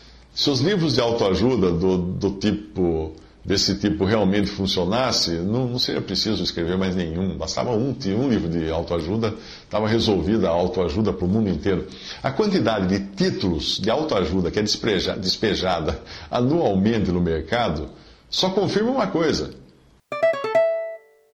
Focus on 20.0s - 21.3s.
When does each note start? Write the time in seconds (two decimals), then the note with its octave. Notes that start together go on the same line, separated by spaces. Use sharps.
20.12 D5
20.23 E5
20.33 C#5
20.44 A4
20.55 E5